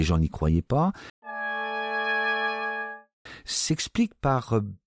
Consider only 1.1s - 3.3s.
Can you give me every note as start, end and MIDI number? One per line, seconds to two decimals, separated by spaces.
1.25 3.01 57
1.25 3.01 74
1.25 3.01 80